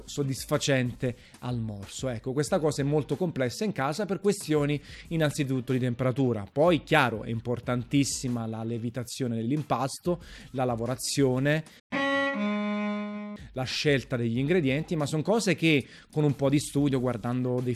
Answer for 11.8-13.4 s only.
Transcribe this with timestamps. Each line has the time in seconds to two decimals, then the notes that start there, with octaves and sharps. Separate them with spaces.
11.93 C#4
12.38 G#3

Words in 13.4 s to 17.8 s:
la scelta degli ingredienti, ma sono cose che con un po' di studio, guardando dei